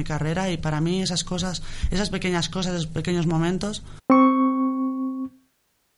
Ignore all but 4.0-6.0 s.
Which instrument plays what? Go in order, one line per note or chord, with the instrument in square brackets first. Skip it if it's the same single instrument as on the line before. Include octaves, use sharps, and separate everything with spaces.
[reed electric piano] C4 C#6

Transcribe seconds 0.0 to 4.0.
carrera, y para mí esas cosas, esas pequeñas cosas, esos pequeños momentos,